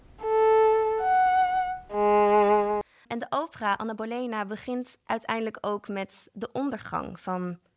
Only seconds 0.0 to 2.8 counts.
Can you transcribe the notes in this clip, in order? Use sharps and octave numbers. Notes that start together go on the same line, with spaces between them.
A4
F#5
G#3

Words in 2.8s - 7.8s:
En de opera Anna Bolena begint uiteindelijk ook met de ondergang van,